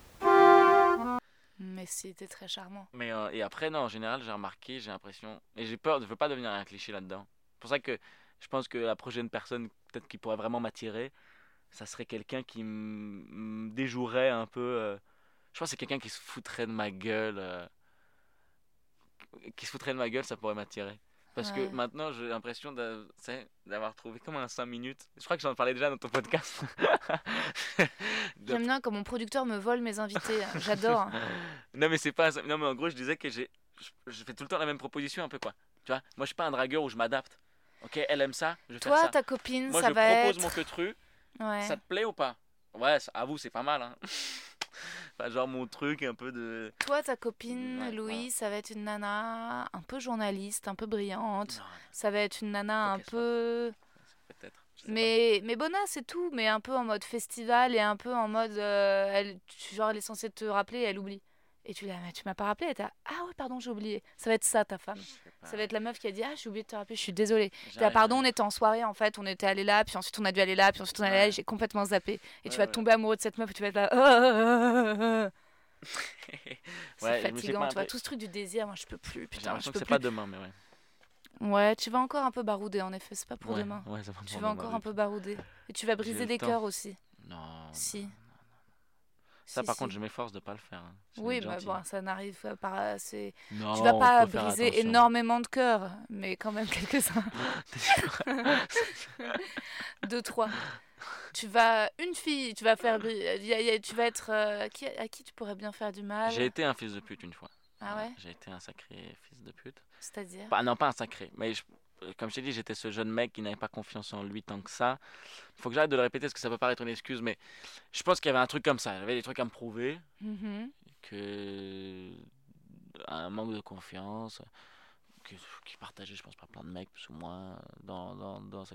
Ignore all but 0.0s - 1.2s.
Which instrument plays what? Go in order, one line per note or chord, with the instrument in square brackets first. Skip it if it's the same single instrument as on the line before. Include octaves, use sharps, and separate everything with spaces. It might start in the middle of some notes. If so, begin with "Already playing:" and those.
[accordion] F4 [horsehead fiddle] G4
[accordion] A#3
B3